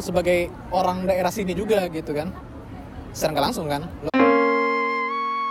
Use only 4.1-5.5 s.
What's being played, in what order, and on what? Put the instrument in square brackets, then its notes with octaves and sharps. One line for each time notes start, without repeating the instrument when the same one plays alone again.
[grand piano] C4
[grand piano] A#3 C#4 [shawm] C6
[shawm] C#6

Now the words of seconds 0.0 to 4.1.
sebagai orang daerah sini juga gitu kan. Secara nggak langsung kan, lo